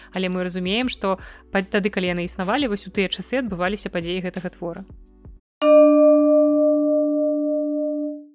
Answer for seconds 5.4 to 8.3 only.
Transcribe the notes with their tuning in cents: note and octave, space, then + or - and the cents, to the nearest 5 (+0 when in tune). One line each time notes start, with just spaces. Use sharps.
D4 +0 D#5 -45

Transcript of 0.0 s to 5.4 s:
Але мы разумеем, што тады калі яны існавалі, вось у тыя часы адбываліся падзеі гэтага твора